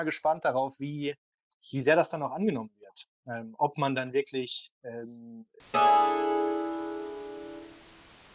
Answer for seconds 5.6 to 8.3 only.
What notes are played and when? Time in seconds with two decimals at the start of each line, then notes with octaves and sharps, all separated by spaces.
5.74 D4 E4 G#4 A4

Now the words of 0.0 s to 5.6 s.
gespannt darauf, wie, wie sehr das dann auch angenommen wird. Ähm, ob man dann wirklich ähm,